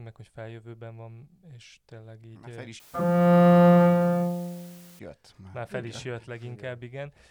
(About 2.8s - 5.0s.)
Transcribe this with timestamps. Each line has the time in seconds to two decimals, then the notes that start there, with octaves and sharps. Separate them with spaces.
2.98 F3